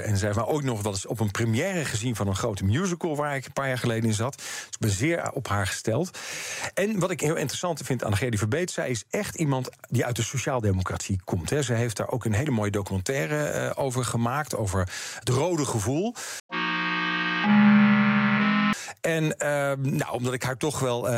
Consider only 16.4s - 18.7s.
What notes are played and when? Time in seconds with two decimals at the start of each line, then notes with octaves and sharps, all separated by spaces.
16.51 F3 A#3 D#4 F#4
17.44 C3 D#3 G3 G#3
18.37 E3 G#3 C4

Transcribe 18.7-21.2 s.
En nou, omdat ik haar toch wel,